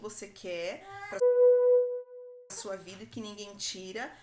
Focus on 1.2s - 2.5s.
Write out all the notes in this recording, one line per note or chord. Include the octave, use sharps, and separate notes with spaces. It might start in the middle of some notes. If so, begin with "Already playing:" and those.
Already playing: B4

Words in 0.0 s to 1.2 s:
você quer para